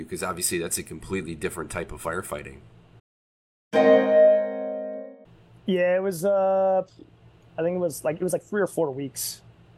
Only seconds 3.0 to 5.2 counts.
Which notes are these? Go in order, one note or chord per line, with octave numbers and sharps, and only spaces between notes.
G#3 C4 A#4 C#5 D#5 F#5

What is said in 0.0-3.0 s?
Because obviously that's a completely different type of firefighting.